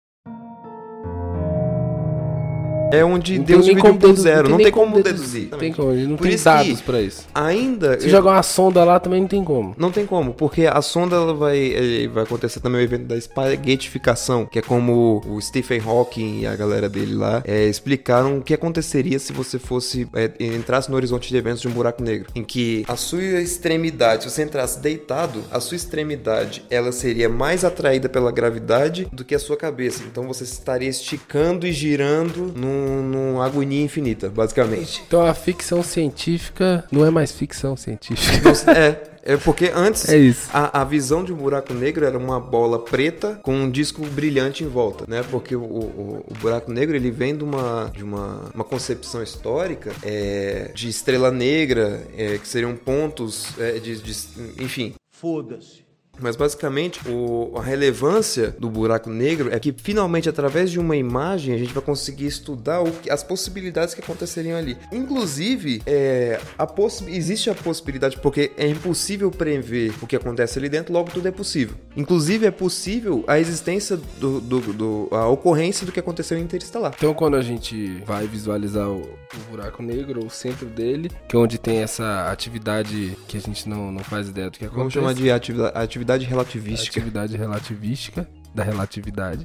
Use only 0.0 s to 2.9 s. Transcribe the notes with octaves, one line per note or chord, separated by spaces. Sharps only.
A#3
A4
F2
D#2
B2
G#1
G#1
C#7
D#5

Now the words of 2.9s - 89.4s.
É onde não Deus dividiu por zero. Não tem, como deduzir. Tem como, não por tem dados pra isso. Ainda. Se eu... jogar uma sonda lá também não tem como. Não tem como, porque a sonda ela vai, vai acontecer também o evento da espaguetificação, que é como o Stephen Hawking e a galera dele lá é, explicaram o que aconteceria se você fosse é, entrasse no horizonte de eventos de um buraco negro, em que a sua extremidade, se você entrasse deitado, a sua extremidade ela seria mais atraída pela gravidade do que a sua cabeça. Então você estaria esticando e girando num, num agonia infinita, basicamente. Então a ficção científica não é mais ficção científica. é. É porque antes é. A, a visão de um buraco negro era uma bola preta com um disco brilhante em volta, né? Porque o, o, o buraco negro ele vem de uma, de uma, uma concepção histórica é, de estrela negra, é, que seriam pontos é, de, de, enfim. Foda-se. Mas basicamente o, a relevância do buraco negro é que finalmente através de uma imagem a gente vai conseguir estudar o, as possibilidades que aconteceriam ali. Inclusive, é, a existe a possibilidade, porque é impossível prever o que acontece ali dentro, logo tudo é possível. Inclusive é possível a existência do, do, do a ocorrência do que aconteceu em Interestelar. Então quando a gente vai visualizar o, o buraco negro, o centro dele, que é onde tem essa atividade que a gente não, não faz ideia do que acontece. Vamos chamar de atividade relativística. Atividade relativística. Da relatividade.